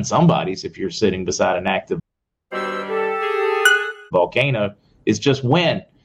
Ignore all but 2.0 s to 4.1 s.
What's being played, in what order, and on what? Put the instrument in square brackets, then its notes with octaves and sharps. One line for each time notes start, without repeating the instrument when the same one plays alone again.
[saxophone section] G2 D#3 G3 [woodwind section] B2 C5 E6
[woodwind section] G4 A4
[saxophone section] G#4
[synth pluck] F#6